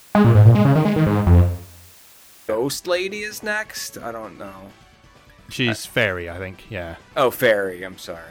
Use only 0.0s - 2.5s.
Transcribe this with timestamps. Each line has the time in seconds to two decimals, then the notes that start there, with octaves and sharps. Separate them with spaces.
0.15 G#3
0.24 A#2
0.35 G#2
0.45 A#2
0.55 G#3
0.65 C#3
0.75 D#3
0.85 G#3
0.96 D#3
1.06 G#2
1.27 F2